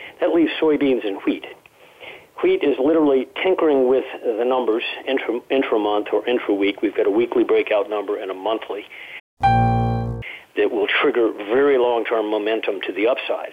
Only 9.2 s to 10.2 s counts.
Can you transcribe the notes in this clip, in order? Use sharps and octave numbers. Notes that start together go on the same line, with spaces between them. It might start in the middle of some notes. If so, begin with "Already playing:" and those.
A#1 G5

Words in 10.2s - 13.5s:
that will trigger very long-term momentum to the upside.